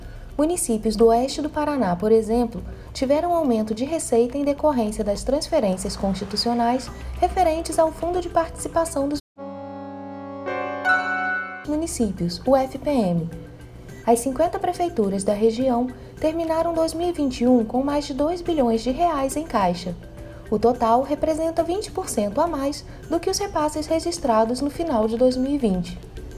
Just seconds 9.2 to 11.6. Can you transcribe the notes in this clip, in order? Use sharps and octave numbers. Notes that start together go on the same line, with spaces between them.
G2 C#4
F#4 C5 D5
F#5 E6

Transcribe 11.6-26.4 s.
Municípios, o FPM as 50 prefeituras da região terminaram 2021 com mais de 2 bilhões de reais em caixa. O total representa 20% a mais do que os repasses registrados no final de 2020.